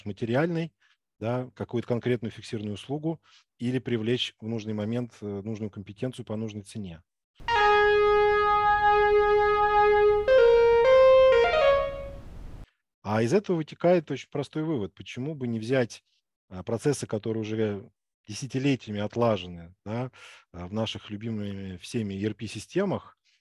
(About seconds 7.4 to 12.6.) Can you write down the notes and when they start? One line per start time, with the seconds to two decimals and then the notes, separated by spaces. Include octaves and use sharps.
7.48 A#4
7.56 G#4
10.28 C5
10.38 A#4
10.85 C5
11.32 A#4
11.44 F5
11.53 D#5
11.61 C#5